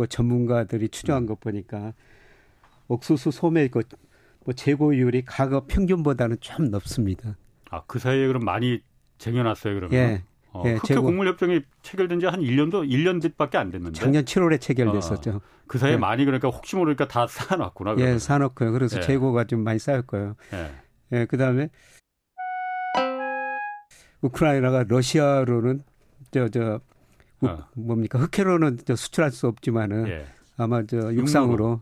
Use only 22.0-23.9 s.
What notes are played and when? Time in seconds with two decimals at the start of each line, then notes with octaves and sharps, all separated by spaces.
22.39 F#5
22.95 C4 B5
23.19 G#5